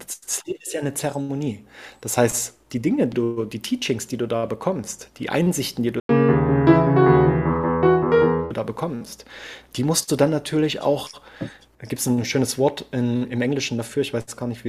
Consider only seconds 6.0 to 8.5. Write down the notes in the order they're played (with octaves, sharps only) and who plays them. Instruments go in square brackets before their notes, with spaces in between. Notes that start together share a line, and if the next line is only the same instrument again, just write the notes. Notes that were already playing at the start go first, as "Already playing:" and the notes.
[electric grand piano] C#3 A#3
D#2
C#3
E3 E4
C#3
F#4
D#2
E3
E2
E2
E3 F#4
E2
A#4
E2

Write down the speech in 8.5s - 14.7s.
da bekommst, die musst du dann natürlich auch, da gibt es ein schönes Wort in, im Englischen dafür, ich weiß gar nicht, wie